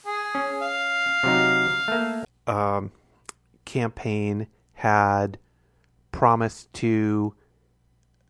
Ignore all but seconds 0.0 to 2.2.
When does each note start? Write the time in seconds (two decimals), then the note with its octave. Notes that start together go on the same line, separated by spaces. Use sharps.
0.06 G#4
0.35 C#4
0.62 F5
1.23 C3 F#3 D#4
1.88 A3 A#3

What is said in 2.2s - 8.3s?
um, campaign had promised to,